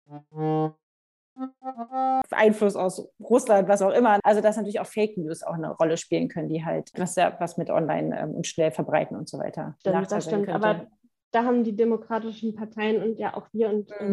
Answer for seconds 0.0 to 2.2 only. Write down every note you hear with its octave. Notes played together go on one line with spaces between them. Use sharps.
D3
D#3
C4
C4
A#3
C4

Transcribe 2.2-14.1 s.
Einfluss aus Russland, was auch immer. Also dass natürlich auch Fake News auch eine Rolle spielen können, die halt was, was mit online ähm, und schnell verbreiten und so weiter. Stimmt, das stimmt. Könnte. Aber da haben die demokratischen Parteien und ja auch wir und mhm.